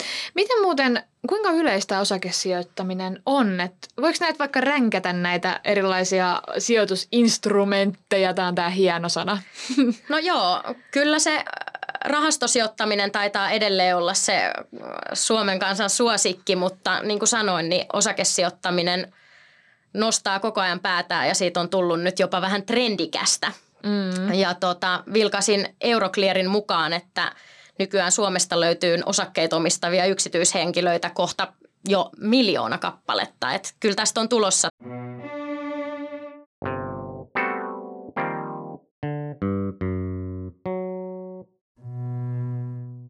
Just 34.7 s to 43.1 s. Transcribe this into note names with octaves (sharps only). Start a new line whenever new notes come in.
B2
D4
G1 C3
G3 A3 B3 C4 F#4 A4
D#3 F3 G3 A#3 C4
D3
G2
F#2
F#3
B2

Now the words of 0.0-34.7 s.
Miten muuten kuinka yleistä osakesijoittaminen on? Et voiko näitä vaikka ränkätä näitä erilaisia sijoitusinstrumentteja? Tämä on tämä hieno sana. No joo, kyllä se rahastosijoittaminen taitaa edelleen olla se Suomen kansan suosikki, mutta niin kuin sanoin, niin osakesijoittaminen nostaa koko ajan päätään ja siitä on tullut nyt jopa vähän trendikästä. Mm. Ja tota, vilkasin Euroclearin mukaan, että nykyään Suomesta löytyy osakkeita omistavia yksityishenkilöitä kohta jo miljoona kappaletta. Et kyllä tästä on tulossa